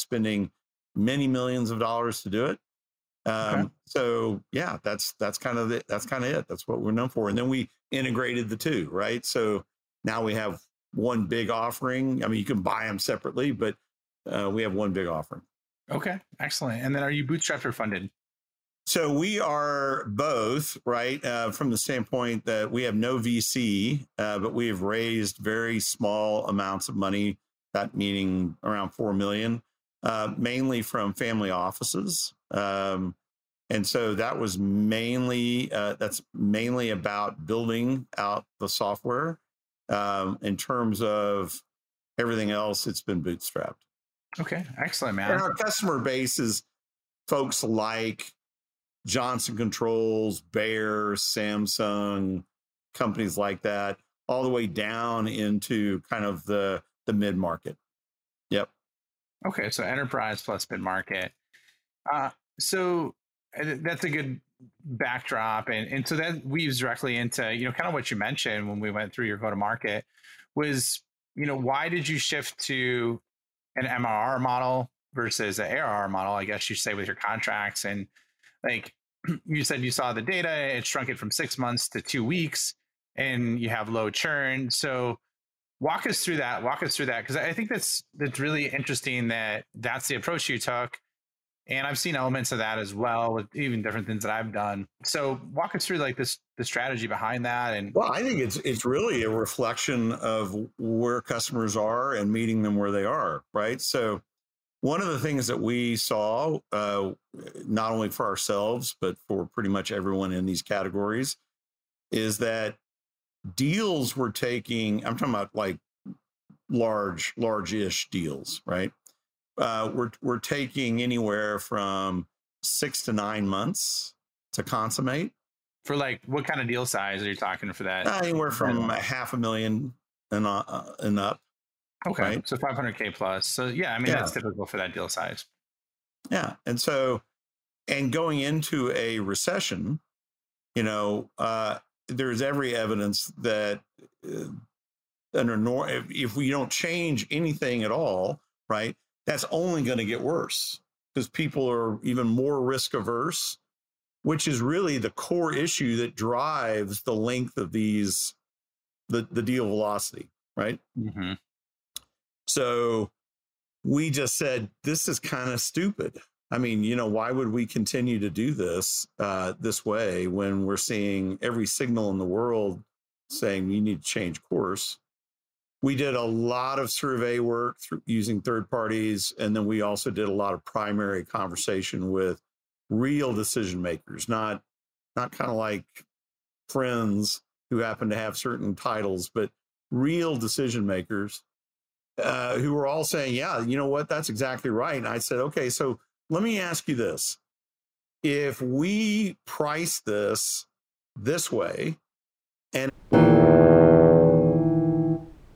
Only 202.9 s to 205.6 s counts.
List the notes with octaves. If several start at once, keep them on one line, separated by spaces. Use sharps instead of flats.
E2 A#2 D#3 E3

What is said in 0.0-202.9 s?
spending many millions of dollars to do it. Um, okay. So yeah, that's that's kind of it. That's kind of it. That's what we're known for. And then we integrated the two, right? So now we have one big offering. I mean, you can buy them separately, but uh, we have one big offering. Okay, excellent. And then are you bootstrapped or funded? So we are both, right? Uh, from the standpoint that we have no VC, uh, but we have raised very small amounts of money. That meaning around four million, uh, mainly from family offices. Um, and so that was mainly uh, that's mainly about building out the software. Um, in terms of everything else, it's been bootstrapped. Okay, excellent, man. And our customer base is folks like Johnson Controls, Bayer, Samsung, companies like that, all the way down into kind of the the mid market. Yep. Okay, so enterprise plus mid market. Uh, so that's a good backdrop, and and so that weaves directly into you know kind of what you mentioned when we went through your go to market was you know why did you shift to an MRR model versus an ARR model, I guess you say with your contracts. And like you said, you saw the data, it shrunk it from six months to two weeks, and you have low churn. So walk us through that. Walk us through that because I think that's that's really interesting that that's the approach you took. And I've seen elements of that as well with even different things that I've done. So walk us through like this the strategy behind that and Well, I think it's it's really a reflection of where customers are and meeting them where they are, right? So one of the things that we saw, uh, not only for ourselves, but for pretty much everyone in these categories, is that deals were taking, I'm talking about like large, large ish deals, right? Uh, we're we're taking anywhere from six to nine months to consummate. For like, what kind of deal size are you talking for that? Uh, anywhere from a half a million and uh, and up. Okay, right? so 500k plus. So yeah, I mean yeah. that's typical for that deal size. Yeah, and so and going into a recession, you know, uh, there's every evidence that uh, under nor- if, if we don't change anything at all, right, that's only going to get worse because people are even more risk averse, which is really the core issue that drives the length of these, the, the deal velocity, right? Mm-hmm. So we just said, this is kind of stupid. I mean, you know, why would we continue to do this uh, this way when we're seeing every signal in the world saying you need to change course? We did a lot of survey work using third parties and then we also did a lot of primary conversation with real decision makers not not kind of like friends who happen to have certain titles but real decision makers uh, who were all saying yeah you know what? That's exactly right. And i said okay so let me ask you this. If we price this this way and